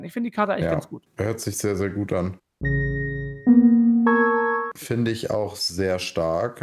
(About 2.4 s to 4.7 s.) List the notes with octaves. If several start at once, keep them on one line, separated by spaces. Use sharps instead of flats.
A1 C#3 A#6
A#3 B3
A#4 A5 A#5 C#6 E6 G#6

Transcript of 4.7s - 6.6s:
Finde ich auch sehr stark.